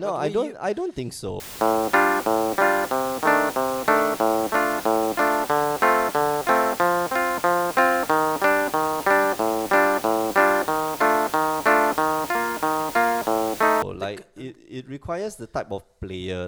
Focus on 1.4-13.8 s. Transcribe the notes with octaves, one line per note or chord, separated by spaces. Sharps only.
A2
G3 D4 F4
A2
G3 D4 F4
C3
D#3 A3 D4
C3
D#3 A3 D4
A2
A3 D4 F4
A2
A3 D4 F4
D3
A3 C4 F4
D3
A3 C4 F4
F3
C4 F4
F3
C4 F4
D#3
G3 D4
D#3
G3 D4
A2
G3 D4 F4
A2
G3 D4 F4
D#3
A3 D4 F4
D#3
A3 D4 F4
D#3
A#3 F4
D#3
A#3 F4
A2
A3 D#4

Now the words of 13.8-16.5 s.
Like it, it requires the type of player.